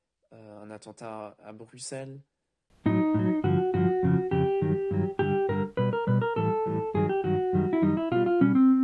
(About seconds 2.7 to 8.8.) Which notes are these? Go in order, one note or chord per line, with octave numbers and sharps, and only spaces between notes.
A2 F#3 D#4
A2 F#3
G2 D3 F3 F#4
G2 D3 F3 F#4
F2 C#3 F3
F2 C#3 G4
G2 D#3 F#3
G2 D#3 F#3
G2 D3 G3 G4
G2 D3 G3 A#4
B2 G3 B4
A#4
B2 G3 B4
A#4
A2 E3 G3 A4
A2 E3 G3
G2 D#3 F#3 G#4
G4
G2 D#3 F#3 F#4
F#2 D#3 G3
E4
F#2 D#3 G3 D#4
E4
B2 G3 F4
F4
B2 G3 C#4
C4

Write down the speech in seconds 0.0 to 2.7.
un attentat à Bruxelles